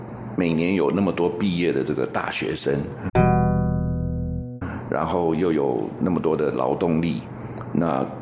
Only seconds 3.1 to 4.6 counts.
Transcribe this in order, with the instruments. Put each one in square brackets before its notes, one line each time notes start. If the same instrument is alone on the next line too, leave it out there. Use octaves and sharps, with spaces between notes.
[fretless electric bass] D#1 E3 G3 [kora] B2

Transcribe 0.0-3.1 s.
每年有那么多毕业的这个大学生，